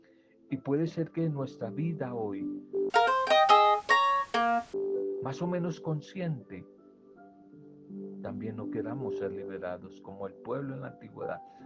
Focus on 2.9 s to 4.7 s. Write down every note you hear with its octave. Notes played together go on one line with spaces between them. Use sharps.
A#4 F5
C5
D#5 G5
G#4 D#5 E6
C#5 A#5
A#3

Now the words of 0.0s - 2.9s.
Y puede ser que en nuestra vida hoy,